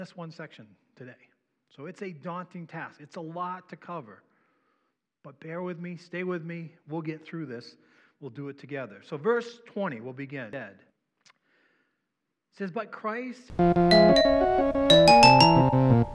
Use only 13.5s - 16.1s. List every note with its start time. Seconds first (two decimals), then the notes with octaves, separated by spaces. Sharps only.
13.59 F3
13.76 F3
13.91 G#3 E5
14.09 C#4
14.16 D#5
14.25 C#4
14.41 F#4
14.58 C#4
14.75 C#4
14.90 E3 D5
15.07 A#3 G#5
15.23 C3 A5
15.41 E3 A#5
15.56 C3
15.73 C3
15.90 A#2